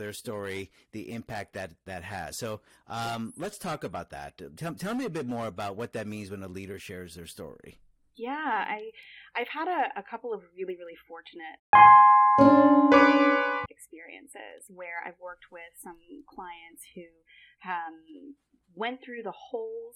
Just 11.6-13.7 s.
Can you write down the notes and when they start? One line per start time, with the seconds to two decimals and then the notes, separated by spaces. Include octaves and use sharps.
11.73 G#5 C6
12.38 C#4 D4
12.92 B4 C#5 D6